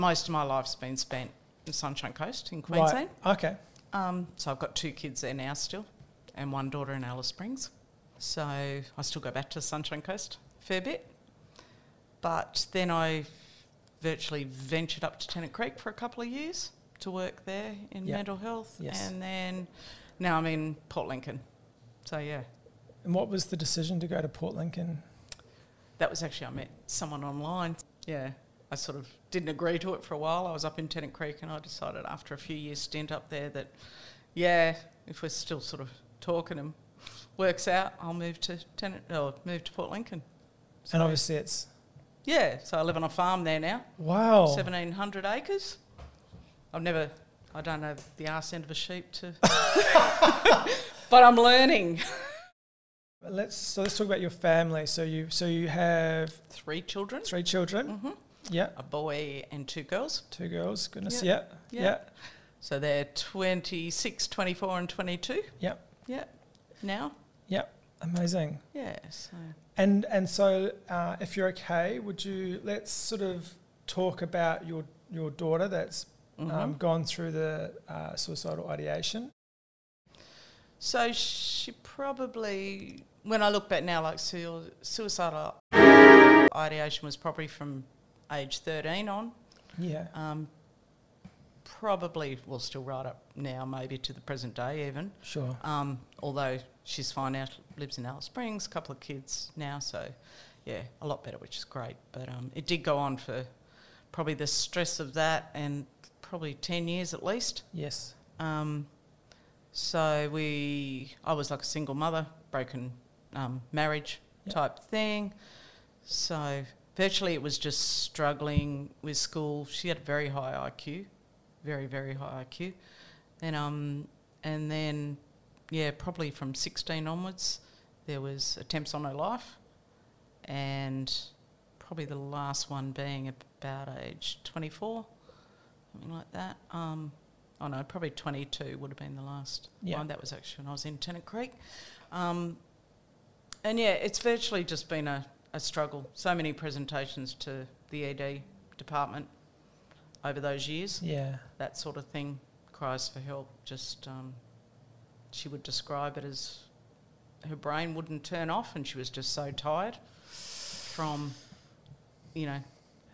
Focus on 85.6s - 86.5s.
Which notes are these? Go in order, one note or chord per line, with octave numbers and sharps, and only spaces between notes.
C#4 D#4 E4 G4 G#4 A#4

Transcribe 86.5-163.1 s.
ideation was probably from age 13 on. Yeah. Um, probably, will still right up now, maybe to the present day even. Sure. Um, although she's fine now, lives in Alice Springs, couple of kids now, so yeah, a lot better, which is great. But um, it did go on for probably the stress of that and probably 10 years at least. Yes. Um, so we, I was like a single mother, broken um, marriage Yep. type thing. So virtually it was just struggling with school. She had a very high IQ, very very high IQ, and um and then yeah probably from sixteen onwards there was attempts on her life, and probably the last one being about age twenty four, something like that. Um, oh no, probably 22 would have been the last Yeah. one. That was actually when I was in Tennant Creek. Um, and yeah, it's virtually just been a, a struggle. So many presentations to the ED department over those years, Yeah. that sort of thing, cries for help. Just, um, she would describe it as her brain wouldn't turn off and she was just so tired from, you know,